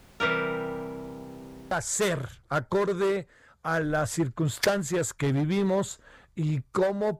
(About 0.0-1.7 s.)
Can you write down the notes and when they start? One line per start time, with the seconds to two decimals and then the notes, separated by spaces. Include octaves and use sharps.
0.20 C3 E3 G3 A#4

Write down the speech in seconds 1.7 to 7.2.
hacer acorde a las circunstancias que vivimos y cómo